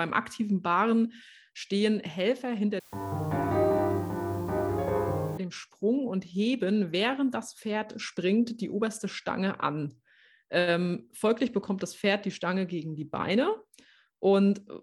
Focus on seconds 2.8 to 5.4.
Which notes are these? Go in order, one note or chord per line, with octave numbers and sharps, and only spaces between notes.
G2
D#3
G2 C#4 F4
F3 D#4 G4
G2
F3
G2
F3
G2 D#4 G4
F3 F4 G#4
C#5
G2 G#4 C5
D#3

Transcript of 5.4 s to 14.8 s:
dem Sprung und heben, während das Pferd springt, die oberste Stange an. Ähm, folglich bekommt das Pferd die Stange gegen die Beine und